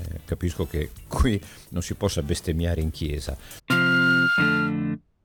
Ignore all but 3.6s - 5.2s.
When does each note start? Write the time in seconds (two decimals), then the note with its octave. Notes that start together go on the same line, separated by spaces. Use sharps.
3.70 C3 F3 C4 F6
4.38 F2 D3 A3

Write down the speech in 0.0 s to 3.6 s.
eh. Capisco che qui non si possa bestemmiare in chiesa,